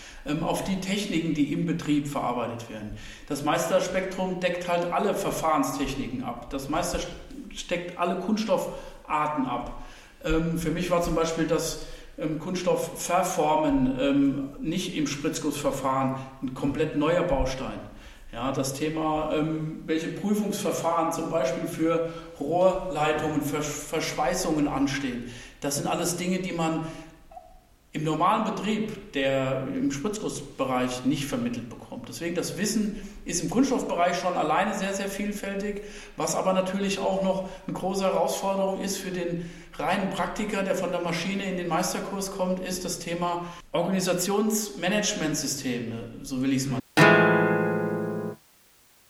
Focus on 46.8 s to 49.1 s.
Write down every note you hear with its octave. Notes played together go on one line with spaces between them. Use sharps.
A2 E3 F3 G#3